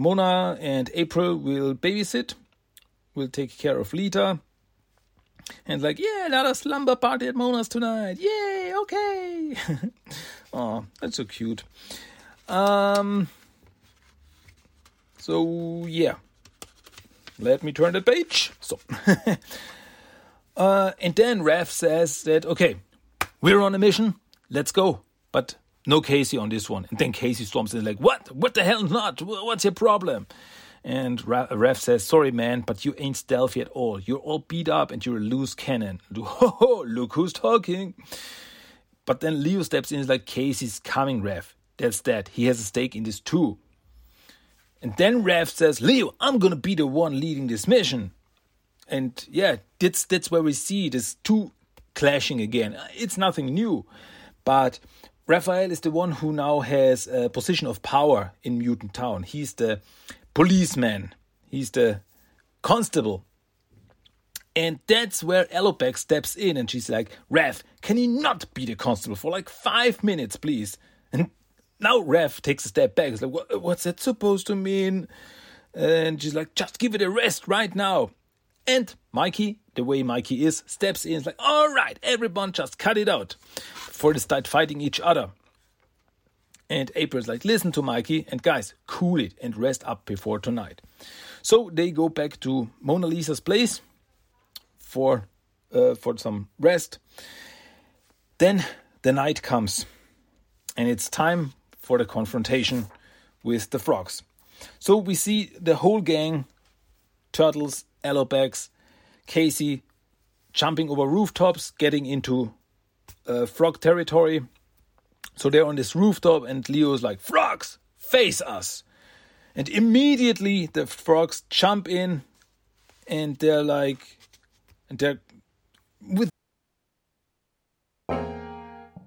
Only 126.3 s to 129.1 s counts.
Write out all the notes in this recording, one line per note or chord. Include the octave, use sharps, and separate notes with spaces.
E2 A#3 C4 G#4 C#5 G5